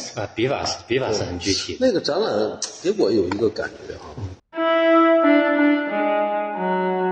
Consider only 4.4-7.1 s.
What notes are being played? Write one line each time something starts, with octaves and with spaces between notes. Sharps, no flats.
E4
D4
D4
G#3
F#3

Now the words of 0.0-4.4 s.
啊，笔法是笔法是很具体的。那个展览给我有一个感觉哈，